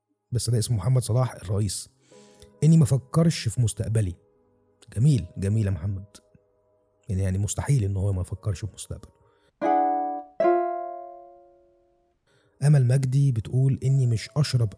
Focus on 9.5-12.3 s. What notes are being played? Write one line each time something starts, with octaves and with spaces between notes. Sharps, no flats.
D4 E4 G#4 F#5
F4 C#5 E5